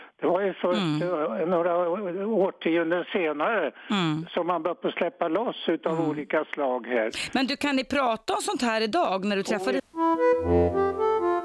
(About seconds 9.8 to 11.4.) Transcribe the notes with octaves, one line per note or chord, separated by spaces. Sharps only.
E4
B4
F2
G4
A4
F4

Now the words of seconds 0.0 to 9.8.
Det var ju först Mm. några årtionden senare Mm. som man började släppa loss utav olika slag här. Men du, kan ni prata om sånt här idag när du träffar Oh, ja.